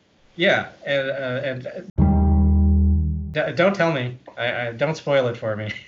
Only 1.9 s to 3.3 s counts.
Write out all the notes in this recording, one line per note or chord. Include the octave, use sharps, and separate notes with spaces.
D#2 D#3 E3 G3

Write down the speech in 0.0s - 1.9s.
"Yeah, and, uh, and